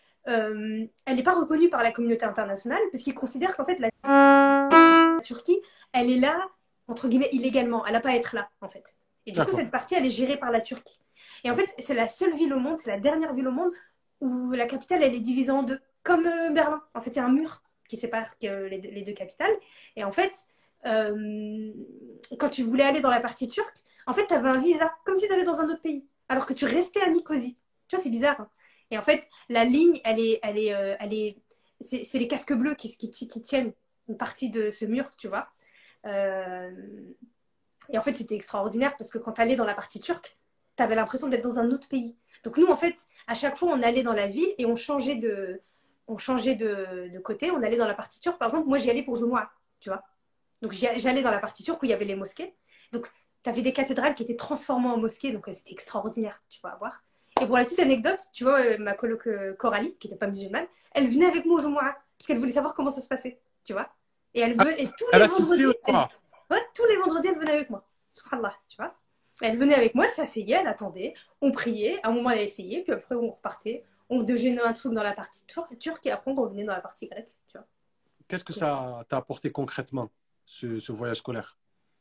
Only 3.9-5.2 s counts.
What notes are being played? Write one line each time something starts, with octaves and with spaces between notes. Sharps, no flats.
C#4
E4